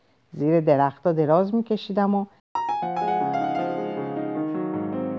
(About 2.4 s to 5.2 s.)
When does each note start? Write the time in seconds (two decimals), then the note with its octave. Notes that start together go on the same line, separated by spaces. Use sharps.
2.55 A#5
2.69 G#5
2.82 F3 F#5
2.96 G#3 G#5
3.08 F#5
3.20 C#3
3.33 F5
3.40 D#4 F#5
3.55 F3 F5
3.77 G#3
3.97 C#3
4.16 D#4
4.35 D#3
4.54 F#3
4.73 G#2
4.93 C4